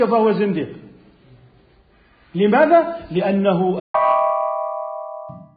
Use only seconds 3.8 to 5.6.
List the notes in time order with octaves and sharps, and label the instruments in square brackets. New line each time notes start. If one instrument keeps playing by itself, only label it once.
[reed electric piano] D#5 E5 G5 B5 C#6 D6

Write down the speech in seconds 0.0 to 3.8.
فهو زنديق. لماذا؟ لأنه